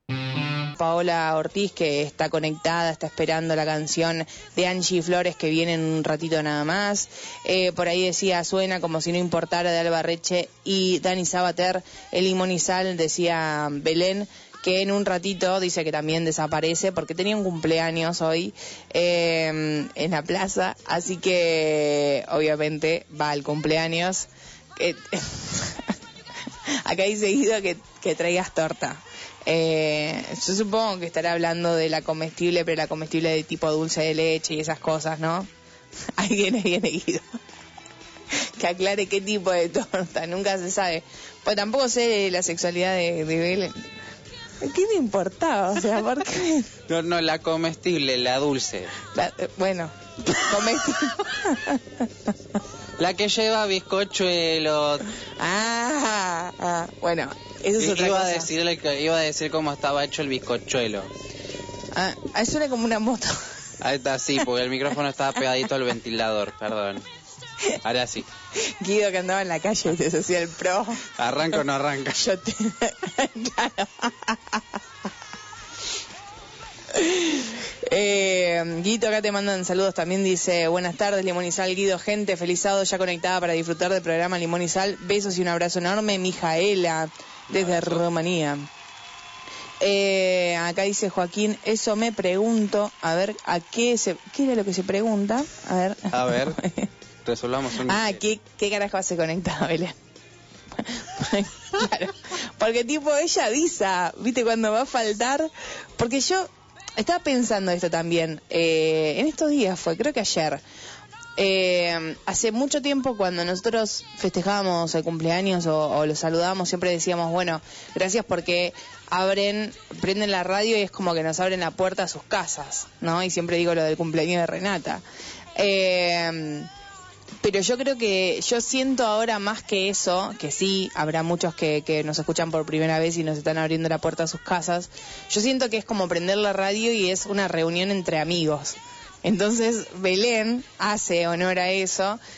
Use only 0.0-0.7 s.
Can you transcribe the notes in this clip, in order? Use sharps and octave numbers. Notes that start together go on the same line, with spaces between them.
C3
D3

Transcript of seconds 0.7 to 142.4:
Paola Ortiz que está conectada, está esperando la canción de Angie Flores que viene en un ratito nada más. Eh, por ahí decía, suena como si no importara de Alba Reche y Dani Sabater, el limón y sal, decía Belén que en un ratito dice que también desaparece porque tenía un cumpleaños hoy eh, en la plaza, así que obviamente va al cumpleaños. Eh, acá dice Guido que, traigas torta. Eh, yo supongo que estará hablando de la comestible, pero la comestible de tipo dulce de leche y esas cosas, ¿no? Ahí viene, Guido. que aclare qué tipo de torta, nunca se sabe. Pues tampoco sé la sexualidad de, de. ¿Qué me importaba? O sea, ¿por qué? No, no, la comestible, la dulce. La- eh, bueno, comestible. La que lleva bizcochuelo. ah, ah, bueno, eso es otra iba, cosa. a decirle que, iba a decir cómo estaba hecho el bizcochuelo. Ah, ah, suena como una moto. Ahí está, sí, porque el micrófono estaba pegadito al ventilador, perdón. Ahora sí. Guido que andaba en la calle y te hacía el pro. ¿Arranca o no arranca? Yo te... claro. Eh, Guito, acá te mandan saludos también, dice, buenas tardes, Limón y Sal, Guido, gente, felizado, ya conectada para disfrutar del programa Limón y Sal, besos y un abrazo enorme, Mijaela, desde Rumanía. Eh, acá dice Joaquín, eso me pregunto, a ver, ¿a qué se, qué era lo que se pregunta? A ver. A ver, resolvamos un... ah, ¿qué, qué carajo se conecta, Belén? claro, porque tipo ella avisa, ¿viste? Cuando va a faltar, porque yo estaba pensando esto también, eh, en estos días fue, creo que ayer, eh, hace mucho tiempo cuando nosotros festejábamos el cumpleaños o, o lo saludábamos, siempre decíamos, bueno, gracias porque abren, prenden la radio y es como que nos abren la puerta a sus casas, ¿no? Y siempre digo lo del cumpleaños de Renata. Eh, pero yo creo que yo siento ahora más que eso, que sí, habrá muchos que, que nos escuchan por primera vez y nos están abriendo la puerta a sus casas. Yo siento que es como prender la radio y es una reunión entre amigos. Entonces Belén hace honor a eso